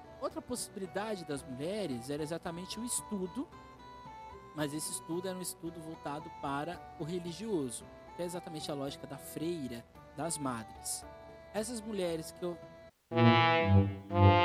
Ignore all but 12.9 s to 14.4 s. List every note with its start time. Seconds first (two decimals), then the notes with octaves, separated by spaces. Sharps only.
13.13 A#2 E3
13.62 G2
14.12 G2 F3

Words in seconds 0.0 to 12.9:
Outra possibilidade das mulheres era exatamente o estudo, mas esse estudo era um estudo voltado para o religioso, que é exatamente a lógica da freira, das madres. Essas mulheres que